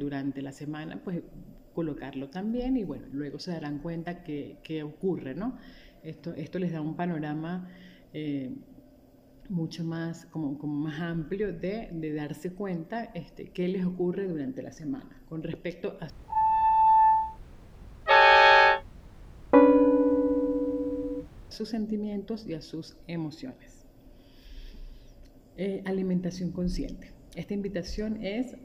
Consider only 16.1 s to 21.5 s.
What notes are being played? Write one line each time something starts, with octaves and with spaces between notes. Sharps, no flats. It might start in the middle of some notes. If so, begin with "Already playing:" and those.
A5
F#4 G4 A4 C#5 D#5 G#5
C#4 D4 B4